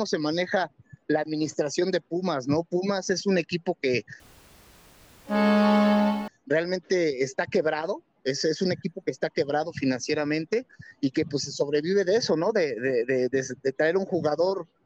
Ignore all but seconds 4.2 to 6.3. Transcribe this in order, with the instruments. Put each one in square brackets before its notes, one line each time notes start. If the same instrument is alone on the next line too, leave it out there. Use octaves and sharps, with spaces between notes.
[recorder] G#3 [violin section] C#4 F#4 A4